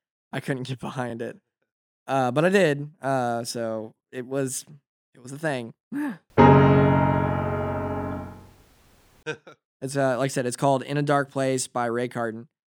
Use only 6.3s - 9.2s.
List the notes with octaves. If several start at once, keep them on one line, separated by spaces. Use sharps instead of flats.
F#1 B1 C#3 C4 G#4 A#5